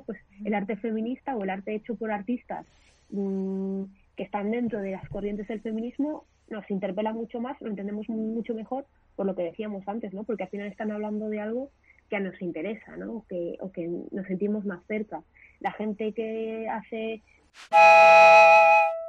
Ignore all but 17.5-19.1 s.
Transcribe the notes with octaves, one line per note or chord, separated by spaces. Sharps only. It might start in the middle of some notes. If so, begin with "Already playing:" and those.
E5 G#5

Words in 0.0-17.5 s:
Pues el arte feminista o el arte hecho por artistas mmm, que están dentro de las corrientes del feminismo nos interpela mucho más, lo entendemos mucho mejor por lo que decíamos antes, ¿no? Porque al final están hablando de algo que nos interesa, ¿no? O que, o que nos sentimos más cerca. La gente que hace